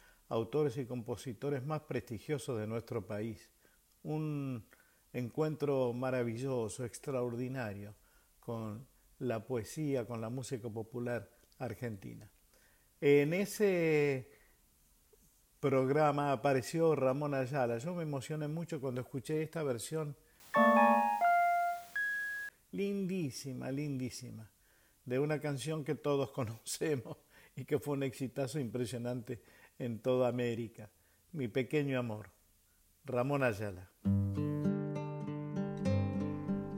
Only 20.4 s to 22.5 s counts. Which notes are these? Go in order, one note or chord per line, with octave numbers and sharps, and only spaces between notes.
A3 A#3 D5 A5 C#6 A6
G#5 A#5
F5 F6
G#6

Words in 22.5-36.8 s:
lindísima, lindísima, de una canción que todos conocemos y que fue un exitazo impresionante en toda América. Mi pequeño amor, Ramón Ayala.